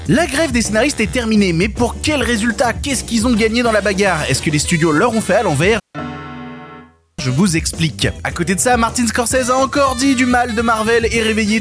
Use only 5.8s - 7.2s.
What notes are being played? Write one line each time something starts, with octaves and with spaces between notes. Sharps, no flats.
E2 D3